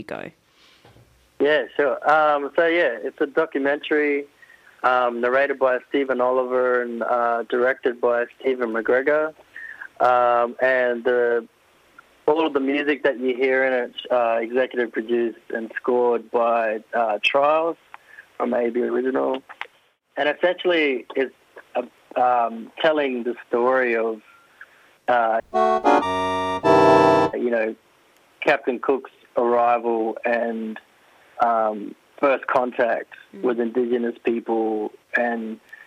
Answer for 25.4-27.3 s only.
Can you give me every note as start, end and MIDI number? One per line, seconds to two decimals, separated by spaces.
25.54 25.77 57
25.54 25.77 66
25.85 25.98 58
25.85 25.98 61
25.85 25.98 62
25.85 25.98 65
25.85 25.98 66
25.85 25.98 68
26.01 26.57 42
26.01 26.57 82
26.01 26.57 86
26.64 27.25 43
26.64 27.25 48
26.64 27.25 51
26.64 27.25 64
26.64 27.25 81